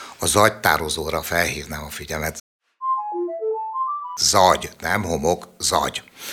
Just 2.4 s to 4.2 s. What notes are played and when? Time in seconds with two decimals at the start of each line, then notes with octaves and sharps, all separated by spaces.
2.81 C6
2.96 G#5
3.13 F4
3.27 E5
3.40 A4
3.52 A5
3.73 C6
3.86 D6
4.03 B5